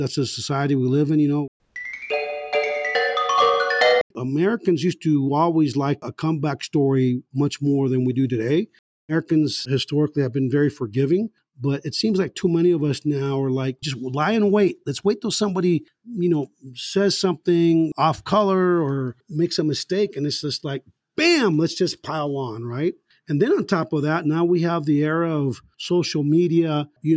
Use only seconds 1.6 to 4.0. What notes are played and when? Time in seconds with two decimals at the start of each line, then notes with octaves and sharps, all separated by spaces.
1.76 B6
1.85 C7
1.93 C#7
2.02 D7
2.10 A4 D5 F#5 D#7
2.53 A4 D5 F#5 D7
2.64 C#7
2.75 C7
2.85 B6
2.95 A#4 C#5 F#5 A6
3.17 D#6
3.29 C#6
3.38 A#4 C#5 F#5 D6
3.60 F#6
3.70 A6
3.81 B4 D#5 F#5 A#6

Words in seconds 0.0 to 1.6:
That's the society we live in, you know.